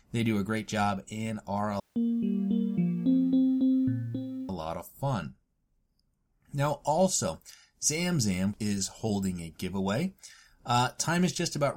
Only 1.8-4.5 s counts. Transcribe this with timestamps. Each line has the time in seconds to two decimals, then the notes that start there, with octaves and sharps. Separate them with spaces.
1.96 A#3
2.23 G3
2.51 A#3
2.78 F3
3.06 C4
3.33 C4
3.61 C4
3.87 A#2
4.15 C4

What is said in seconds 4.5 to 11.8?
lot of fun. Now also, Xamxam is holding a giveaway. Uh, time is just about